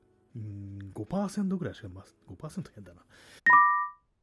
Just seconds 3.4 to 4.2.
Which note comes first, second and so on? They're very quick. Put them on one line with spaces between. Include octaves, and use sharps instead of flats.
A#6 B5 D6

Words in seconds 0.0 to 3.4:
うん、5%ぐらいしかマス、5%変だな。